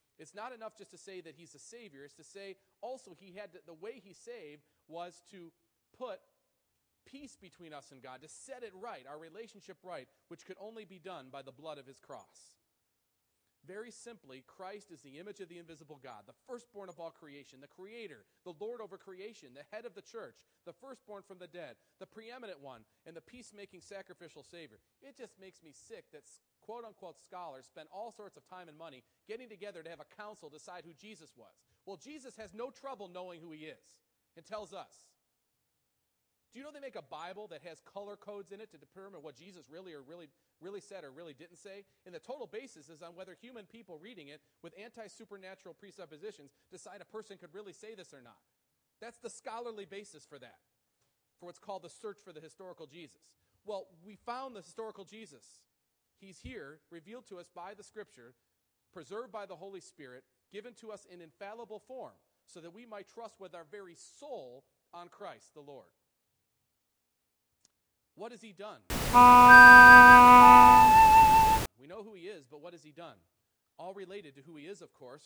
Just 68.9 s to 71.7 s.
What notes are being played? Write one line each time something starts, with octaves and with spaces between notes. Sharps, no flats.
B3
G6
A5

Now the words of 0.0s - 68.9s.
It's not enough just to say that he's a savior. It's to say also he had to, the way he saved was to put peace between us and God, to set it right, our relationship right, which could only be done by the blood of his cross. Very simply, Christ is the image of the invisible God, the firstborn of all creation, the creator, the Lord over creation, the head of the church, the firstborn from the dead, the preeminent one, and the peacemaking sacrificial Savior. It just makes me sick that quote unquote scholars spend all sorts of time and money getting together to have a council decide who Jesus was. Well, Jesus has no trouble knowing who he is and tells us. Do you know they make a Bible that has color codes in it to determine what Jesus really or really really said or really didn't say? And the total basis is on whether human people reading it with anti-supernatural presuppositions decide a person could really say this or not. That's the scholarly basis for that. For what's called the search for the historical Jesus. Well, we found the historical Jesus. He's here, revealed to us by the Scripture, preserved by the Holy Spirit, given to us in infallible form, so that we might trust with our very soul on Christ the Lord. What has he done?